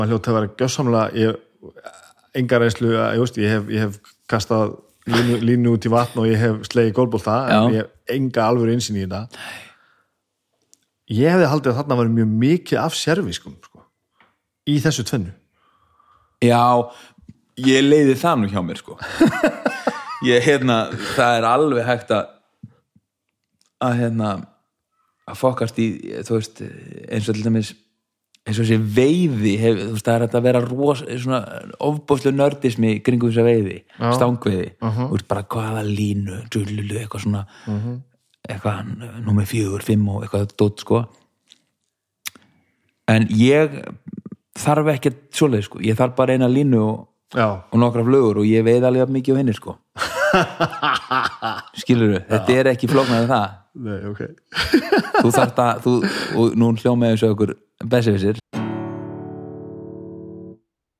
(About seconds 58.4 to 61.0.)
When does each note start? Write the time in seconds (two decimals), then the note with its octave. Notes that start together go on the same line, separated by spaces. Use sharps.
58.53 F#2 A2 D3 D#3 F#3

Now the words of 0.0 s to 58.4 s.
að hljóta að vera gjössamlega ég, enga reynslu að ég, veist, ég, hef, ég hef kastað línu, línu út í vatn og ég hef slegið gólbólta en Já. ég hef enga alvöru einsinn í þetta ég hefði haldið að þarna var mjög mikið af serviskum sko, í þessu tvennu. Já, ég leiði það nú hjá mér sko. Ég hérna, það er alveg hægt að að hérna að fokast í, þú veist eins og til dæmis eins og þessi veiði hef, þú veist, það er að vera ros, svona ofbóðslu nördismi kringum þessa veiði, Já. stangveiði. Þú veist bara hvaða línu djúlulu, eitthvað svona eitthvað númer fjögur, fimm og eitthvað dótt sko. En ég þarf ekki svoleið sko, ég þarf bara eina línu og, og nokkra flugur og ég veið alveg mikið á henni sko. Skilur þetta er ekki flóknaði það. Nei, ok. Þú þarft að, þú, og nú hljómaði þessu okkur besefisir